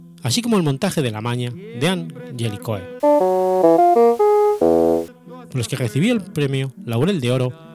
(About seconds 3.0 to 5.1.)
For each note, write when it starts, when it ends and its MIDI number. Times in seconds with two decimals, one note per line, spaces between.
3.03 3.17 62
3.20 3.61 54
3.63 3.76 52
3.78 3.94 65
3.96 4.11 58
4.19 4.53 68
4.61 4.99 40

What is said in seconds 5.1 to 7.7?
por los que recibió el premio Laurel de Oro